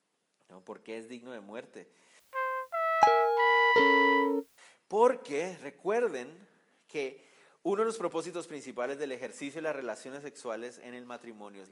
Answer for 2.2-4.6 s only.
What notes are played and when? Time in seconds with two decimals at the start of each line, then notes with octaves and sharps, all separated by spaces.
2.35 C5
2.73 E5
3.03 A#4 G#5
3.39 B5
3.76 C#4 A4 A#4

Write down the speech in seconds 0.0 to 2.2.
¿no? ¿Por qué es digno de muerte?